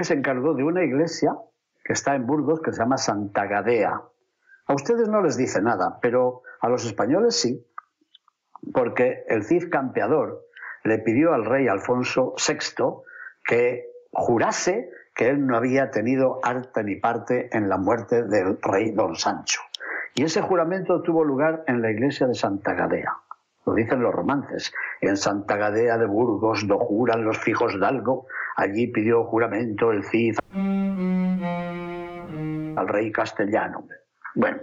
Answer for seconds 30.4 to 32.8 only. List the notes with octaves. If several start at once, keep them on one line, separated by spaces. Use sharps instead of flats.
G3
F#3
F3
D#3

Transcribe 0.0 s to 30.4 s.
se encargó de una iglesia que está en Burgos que se llama Santa Gadea. A ustedes no les dice nada, pero a los españoles sí, porque el Cid campeador le pidió al rey Alfonso VI que jurase que él no había tenido arte ni parte en la muerte del rey don Sancho. Y ese juramento tuvo lugar en la iglesia de Santa Gadea. Lo dicen los romances. En Santa Gadea de Burgos do juran los fijos d'algo. Allí pidió juramento el Cid